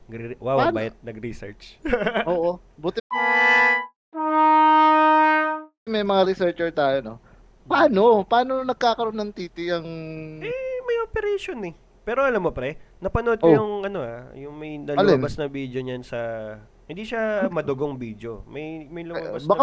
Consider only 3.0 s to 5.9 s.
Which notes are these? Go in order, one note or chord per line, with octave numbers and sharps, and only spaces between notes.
A#3 B3 G#5 A5 B5
D#4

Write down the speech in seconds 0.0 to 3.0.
Nagre- Wow, Paano? bayat nag-research. Oo. Buti